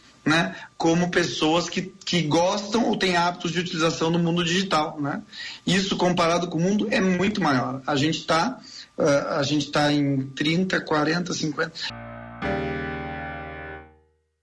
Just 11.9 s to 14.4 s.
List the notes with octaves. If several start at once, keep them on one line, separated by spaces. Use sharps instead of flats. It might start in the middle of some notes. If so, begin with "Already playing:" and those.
Already playing: A#1 A#2
D#2 C#3 G3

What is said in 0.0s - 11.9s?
né, como pessoas que, que gostam ou têm hábitos de utilização no mundo digital, né? Isso comparado com o mundo é muito maior. A gente está a gente está em 30, 40, 50,